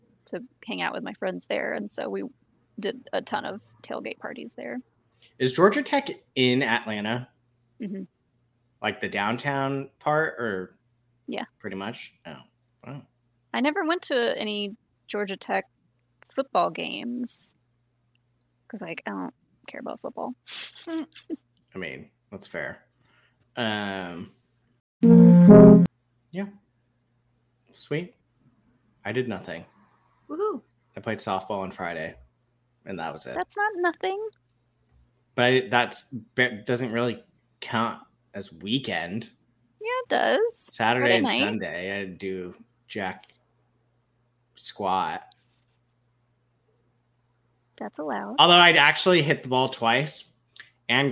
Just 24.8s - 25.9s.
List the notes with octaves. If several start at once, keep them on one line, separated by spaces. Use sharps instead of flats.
F3 A#3
C3 G#3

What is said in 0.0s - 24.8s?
to hang out with my friends there, and so we did a ton of tailgate parties there. Is Georgia Tech in Atlanta? Mhm. Like the downtown part, or Yeah. pretty much. Oh, wow. I never went to any Georgia Tech football games because like I don't care about football. I mean, that's fair. Um,